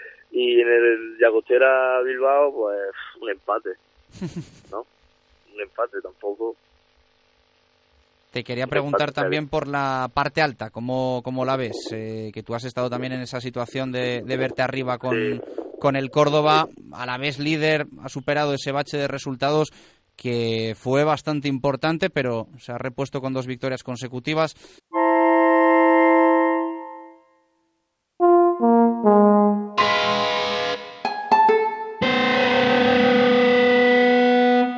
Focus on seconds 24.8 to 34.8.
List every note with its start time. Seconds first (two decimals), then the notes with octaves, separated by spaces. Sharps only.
24.94 E4 C5 A5 A#5 C6
28.20 F4
28.61 A#3
29.04 G#3
29.78 G#3 B4 F5 C6 B6
31.05 G#5
31.32 A5
31.49 A4
32.02 B3 C5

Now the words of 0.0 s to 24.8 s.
Y en el Llagostera Bilbao, pues un empate, ¿no? Un empate tampoco. Te quería preguntar también por la parte alta, ¿cómo, cómo la ves? Eh, que tú has estado también en esa situación de, de verte arriba con, Sí. con el Córdoba, a la vez líder, ha superado ese bache de resultados que fue bastante importante, pero se ha repuesto con dos victorias consecutivas.